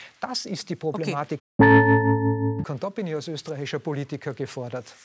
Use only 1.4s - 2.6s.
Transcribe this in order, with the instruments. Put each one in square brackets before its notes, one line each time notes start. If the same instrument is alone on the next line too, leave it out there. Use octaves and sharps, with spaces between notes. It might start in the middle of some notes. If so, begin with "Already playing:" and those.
[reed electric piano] A2 C#4 A4 A5 A#5 A6